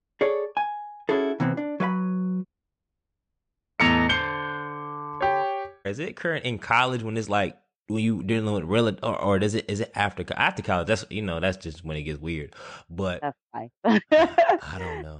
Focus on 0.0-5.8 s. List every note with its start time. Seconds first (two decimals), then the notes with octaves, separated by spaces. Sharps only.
0.21 G#4 A4 C#5 D5
0.57 G#5
1.09 C#4 E4 F#4 G#4 A4
1.40 C3 E3 B3 C4
1.57 D4
1.80 F#3 B4 F5 B5
3.80 E2 A2 A4 D#5 A#5 C#7
4.09 D3 C5 C#7 G7
5.21 G4 C#5